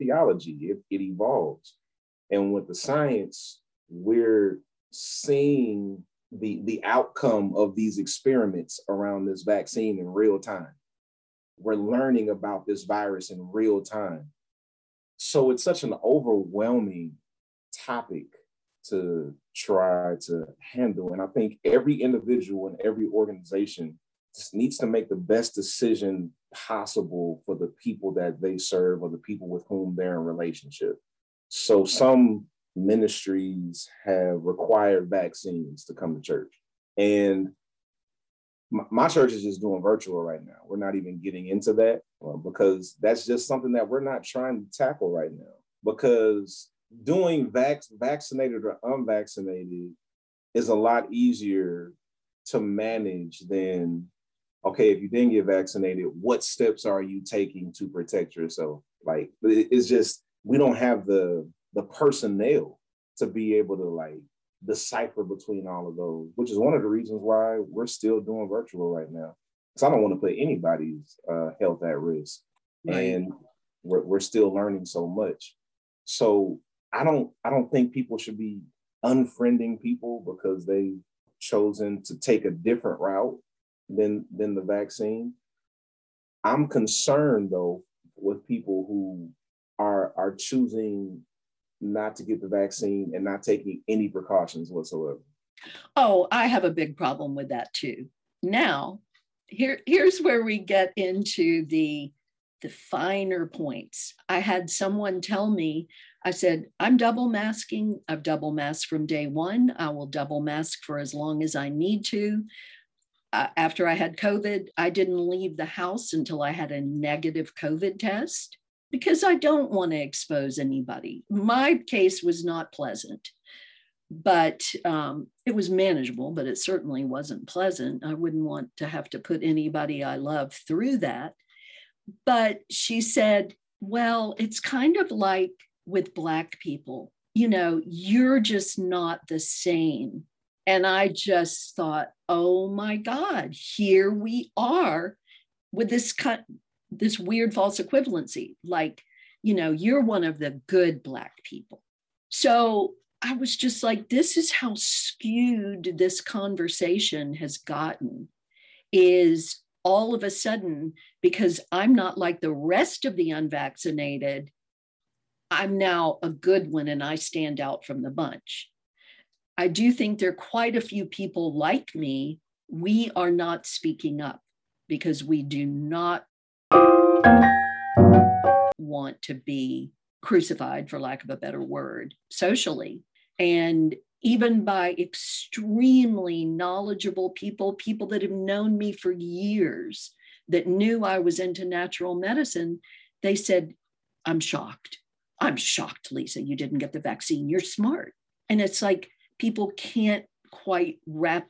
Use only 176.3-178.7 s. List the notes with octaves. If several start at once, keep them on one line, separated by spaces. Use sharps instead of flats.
E4 F4 C5 G5 D6 D#6
E2 A#3 C5 F5 G5 G#6
G5 A#6
G2 A#2 F3 F#3
F#5
C#5 G5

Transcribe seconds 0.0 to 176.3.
theology. It, it evolves. And with the science, we're seeing the the outcome of these experiments around this vaccine in real time. We're learning about this virus in real time. So it's such an overwhelming topic to try to handle. And I think every individual and every organization just needs to make the best decision possible for the people that they serve or the people with whom they're in relationship. So some ministries have required vaccines to come to church. And my, church is just doing virtual right now. We're not even getting into that uh, because that's just something that we're not trying to tackle right now. Because doing vac- vaccinated or unvaccinated is a lot easier to manage than okay if you didn't get vaccinated what steps are you taking to protect yourself like it's just we don't have the the personnel to be able to like decipher between all of those, which is one of the reasons why we're still doing virtual right now. Because I don't want to put anybody's uh, health at risk, right. and we're, we're still learning so much. So I don't I don't think people should be unfriending people because they've chosen to take a different route than than the vaccine. I'm concerned though with people who are are choosing not to get the vaccine and not taking any precautions whatsoever. Oh, I have a big problem with that too. Now, here here's where we get into the the finer points. I had someone tell me, I said, I'm double masking. I've double masked from day one. I will double mask for as long as I need to. Uh, after I had COVID, I didn't leave the house until I had a negative COVID test because I don't want to expose anybody. My case was not pleasant, but um, it was manageable, but it certainly wasn't pleasant. I wouldn't want to have to put anybody I love through that. But she said, Well, it's kind of like with Black people, you know, you're just not the same. And I just thought, oh my God, here we are with this cut, this weird false equivalency. Like, you know, you're one of the good Black people. So I was just like, this is how skewed this conversation has gotten. Is all of a sudden, because I'm not like the rest of the unvaccinated, I'm now a good one and I stand out from the bunch. I do think there are quite a few people like me. We are not speaking up because we do not